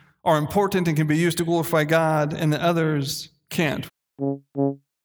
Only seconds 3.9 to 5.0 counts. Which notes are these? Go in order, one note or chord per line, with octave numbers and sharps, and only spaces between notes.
C#3
C#3